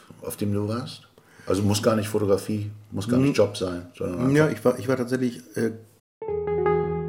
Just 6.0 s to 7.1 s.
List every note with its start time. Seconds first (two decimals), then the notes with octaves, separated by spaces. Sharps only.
6.22 A4
6.28 E2 G#4
6.47 E2 G#4
6.58 F#4
6.65 E2 G#4
6.84 E2